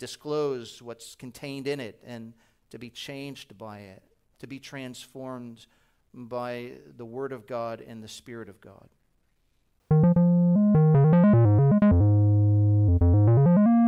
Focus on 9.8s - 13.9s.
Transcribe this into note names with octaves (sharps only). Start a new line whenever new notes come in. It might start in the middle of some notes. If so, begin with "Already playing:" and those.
D#3
F3
F3
G#3
D#3
C#3
D#3
F3
G#3
A#2
G#2
C#3
G#3
G#3
F2
G#2
F2
F2
G#2
A#2
C#3
F3
G#3
A#3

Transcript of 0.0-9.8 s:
disclose what's contained in it and to be changed by it, to be transformed by the word of God and the Spirit of God.